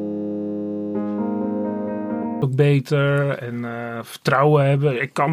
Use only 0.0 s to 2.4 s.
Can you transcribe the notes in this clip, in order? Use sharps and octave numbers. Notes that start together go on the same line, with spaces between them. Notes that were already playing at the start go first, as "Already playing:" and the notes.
Already playing: G#2 F3
G#3
A#3
C4
D#4
D#4
A#3
A#3